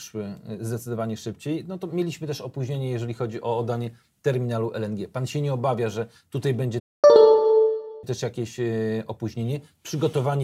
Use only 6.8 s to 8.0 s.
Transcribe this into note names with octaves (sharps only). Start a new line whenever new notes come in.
D5
A#4
A4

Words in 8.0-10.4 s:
też jakieś y, opóźnienie? Przygotowani